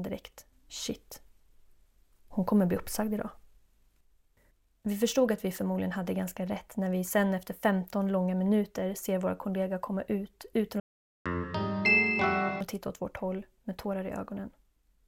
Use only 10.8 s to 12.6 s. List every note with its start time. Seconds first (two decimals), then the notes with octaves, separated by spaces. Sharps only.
11.26 F2
11.54 G#2 G3 D#4
11.85 A3 F#4 G#4 C7 E7
12.19 F2 G3 F#4 D5 E5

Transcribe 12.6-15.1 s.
att titta åt vårt håll med tårar i ögonen.